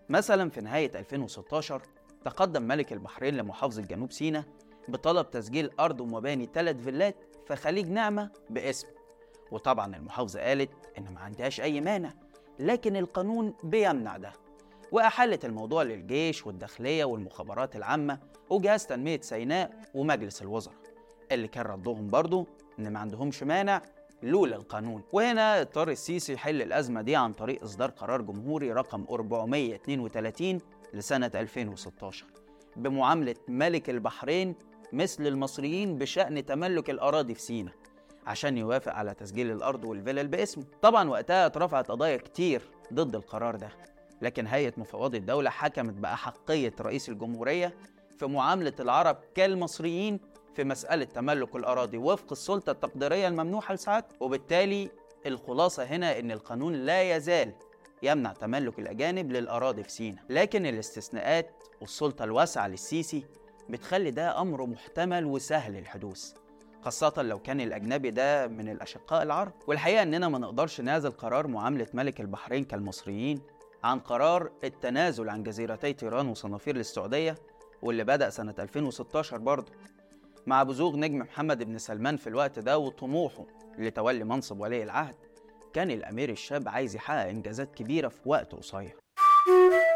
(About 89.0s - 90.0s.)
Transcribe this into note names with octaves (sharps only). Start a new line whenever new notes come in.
D6
F#4
E5